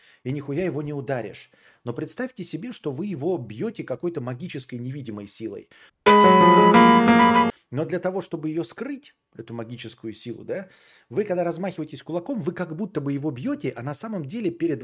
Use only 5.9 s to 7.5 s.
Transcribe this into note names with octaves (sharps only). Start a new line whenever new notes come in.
G#3 B5
F#3
F3
G#3
A#3 B5
A#3
B5
B5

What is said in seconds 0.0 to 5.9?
и нихуя его не ударишь. Но представьте себе, что вы его бьете какой-то магической невидимой силой.